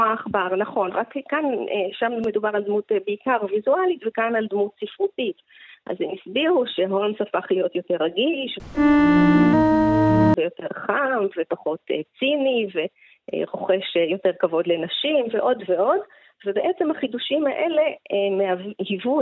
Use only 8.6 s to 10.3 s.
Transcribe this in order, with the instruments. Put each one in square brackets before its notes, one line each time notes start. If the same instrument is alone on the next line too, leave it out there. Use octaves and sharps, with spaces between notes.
[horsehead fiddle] D4 [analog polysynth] D#4
[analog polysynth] F3
F3
A#3
[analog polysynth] A2 [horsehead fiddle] D#4
[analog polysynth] A3
A3
F#3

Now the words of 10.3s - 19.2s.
ויותר חם ופחות אה, ציני ורוכש יותר כבוד לנשים ועוד ועוד. ובעצם החידושים האלה היוו